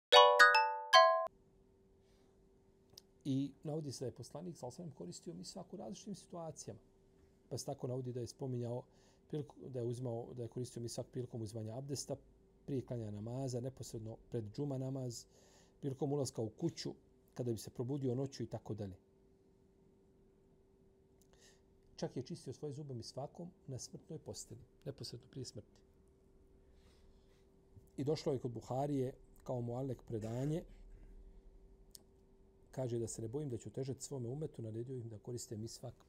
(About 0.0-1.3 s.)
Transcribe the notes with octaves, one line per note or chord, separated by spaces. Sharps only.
B4 D5 F#5 G#5 B5 C#6
D#6 F#6 G#6 A#6
A5
E5 F#5 C6 G#6